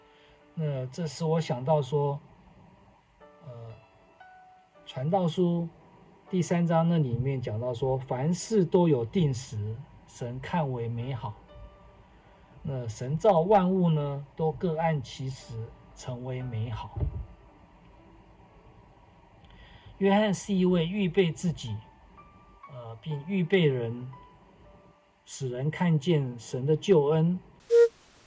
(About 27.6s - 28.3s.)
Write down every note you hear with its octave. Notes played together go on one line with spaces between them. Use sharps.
A#4